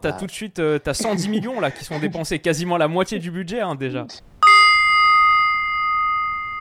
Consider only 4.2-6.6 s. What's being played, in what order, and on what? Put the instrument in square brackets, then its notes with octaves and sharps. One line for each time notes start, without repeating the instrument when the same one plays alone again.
[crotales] D#6 C7